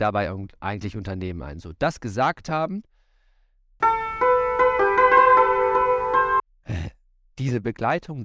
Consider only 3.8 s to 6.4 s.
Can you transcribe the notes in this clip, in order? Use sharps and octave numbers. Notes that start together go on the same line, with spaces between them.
A4
B4
B4
G4
B4
C5
B4
A4
B4
C5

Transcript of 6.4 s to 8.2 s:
diese Begleitung